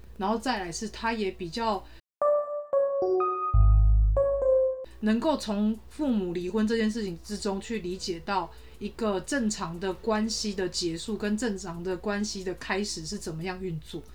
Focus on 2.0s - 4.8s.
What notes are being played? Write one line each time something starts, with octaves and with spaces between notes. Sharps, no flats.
D5
C#5
F#4
D#6
G#1
C#5
C5